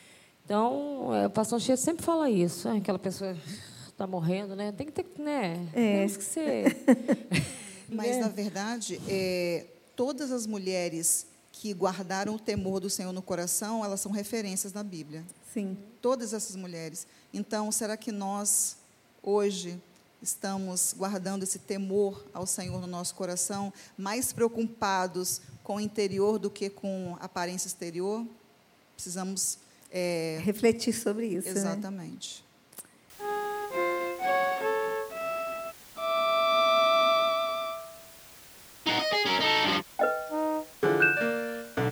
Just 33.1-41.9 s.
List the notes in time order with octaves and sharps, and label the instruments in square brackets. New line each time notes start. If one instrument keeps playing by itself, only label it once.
[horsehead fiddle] G#4
F4 C5
C#5 F#5
A4 C#5
E5
[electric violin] E5 D6
[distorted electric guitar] D#4 F#5
D#5
G#4
C#4 A#4
D#4 A4
G2 F3
[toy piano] B4 D#5 G5
[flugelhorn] D#4
[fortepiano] D3 E3 F3 [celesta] G#4
[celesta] F#6 G6 E7
[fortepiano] A#3 D5
B1 D3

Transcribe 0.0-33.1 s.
Então, é, o pastor Cheio sempre fala isso. ah, Aquela pessoa está morrendo, né? Tem que ter, né? É. Temos que ser. Mas, né? na verdade, é, todas as mulheres que guardaram o temor do Senhor no coração, elas são referências na Bíblia. Sim. Todas essas mulheres. Então, será que nós, hoje, estamos guardando esse temor ao Senhor no nosso coração, mais preocupados com o interior do que com a aparência exterior? Precisamos. é, Refletir sobre isso. né? exatamente.